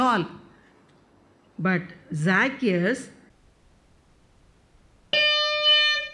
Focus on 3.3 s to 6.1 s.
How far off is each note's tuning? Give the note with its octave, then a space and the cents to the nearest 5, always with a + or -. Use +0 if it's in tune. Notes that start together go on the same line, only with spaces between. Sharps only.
D5 +40